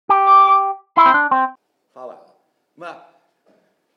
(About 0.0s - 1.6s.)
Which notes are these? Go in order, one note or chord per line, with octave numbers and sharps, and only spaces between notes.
G4
D6
E4 C6
C4
D4
C4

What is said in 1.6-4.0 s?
发晚了。那么，